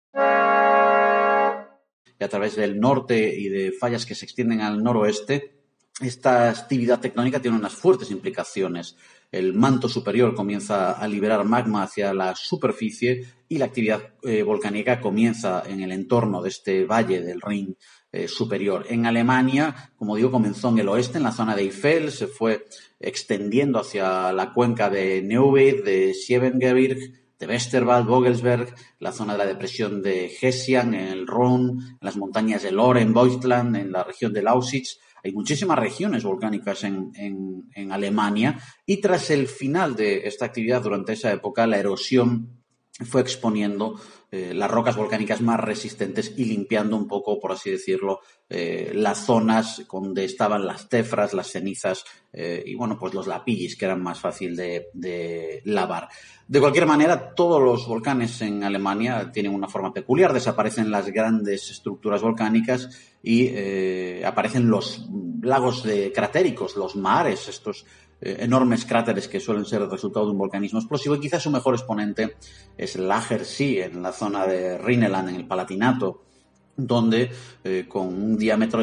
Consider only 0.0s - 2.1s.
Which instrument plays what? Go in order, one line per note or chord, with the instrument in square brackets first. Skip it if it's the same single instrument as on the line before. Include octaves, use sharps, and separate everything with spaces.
[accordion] G#3 A#3 C#4 C#5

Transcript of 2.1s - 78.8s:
y a través del norte y de fallas que se extienden al noroeste, esta actividad tectónica tiene unas fuertes implicaciones. El manto superior comienza a liberar magma hacia la superficie y la actividad eh, volcánica comienza en el entorno de este valle del Rin eh, superior. En Alemania, como digo, comenzó en el oeste, en la zona de Eifel, se fue extendiendo hacia la cuenca de Neuwied, de Siebengebirg, de Westerwald, Vogelsberg, la zona de la depresión de Hessian, en el Rhône, en las montañas de Loren, Beutland, en la región de Lausitz. Hay muchísimas regiones volcánicas en, en Alemania y tras el final de esta actividad durante esa época, la erosión fue exponiendo eh, las rocas volcánicas más resistentes y limpiando un poco, por así decirlo, eh, las zonas donde estaban las tefras, las cenizas eh, y, bueno, pues los lapillis, que eran más fácil de, lavar. De cualquier manera, todos los volcanes en Alemania tienen una forma peculiar. Desaparecen las grandes estructuras volcánicas y aparecen los lagos cratéricos, los mares, estos eh, enormes cráteres que suelen ser el resultado de un volcanismo explosivo y quizás su mejor exponente es Lagersee en la zona de Rhineland, en el Palatinato, donde eh, con un diámetro